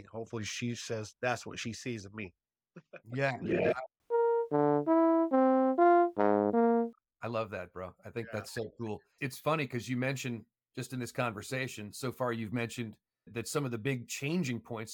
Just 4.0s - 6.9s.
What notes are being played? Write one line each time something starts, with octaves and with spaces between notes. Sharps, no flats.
A#4
D3
E4
C4
F4
G#2
A#3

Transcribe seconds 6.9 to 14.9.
I love that, bro. I think yeah. that's so cool. It's funny because you mentioned just in this conversation so far, you've mentioned that some of the big changing points